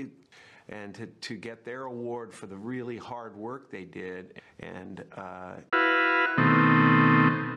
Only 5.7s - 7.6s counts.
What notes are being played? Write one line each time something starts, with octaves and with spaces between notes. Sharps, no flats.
E4 F#4 B4 F5
B2 D#3 A3 C4